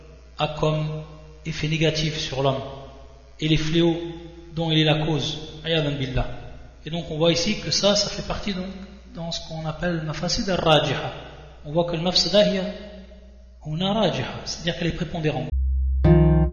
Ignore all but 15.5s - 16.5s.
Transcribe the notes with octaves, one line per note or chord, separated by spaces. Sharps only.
C2
D#3 F3